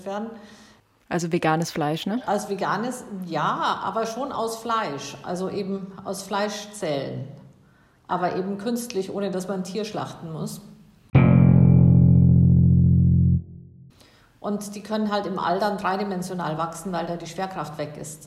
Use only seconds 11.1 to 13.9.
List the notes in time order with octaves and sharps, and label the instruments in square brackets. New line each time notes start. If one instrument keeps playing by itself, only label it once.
[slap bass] F1 A#2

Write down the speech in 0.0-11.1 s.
mhm. werden also veganes Fleisch, ne? Als veganes, ja, aber schon aus Fleisch, also eben aus Fleischzellen, aber eben künstlich, ohne dass man ein Tier schlachten muss.